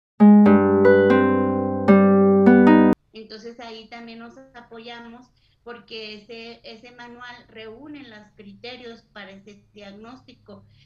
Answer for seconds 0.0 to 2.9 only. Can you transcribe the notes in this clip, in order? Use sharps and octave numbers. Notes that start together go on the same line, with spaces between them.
G#3
G2
B4
C4
G3
B3
D#4